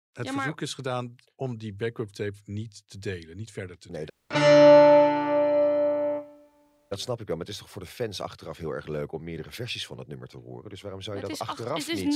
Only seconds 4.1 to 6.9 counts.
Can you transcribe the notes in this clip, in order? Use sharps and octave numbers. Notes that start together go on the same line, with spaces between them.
A#2 D3 D4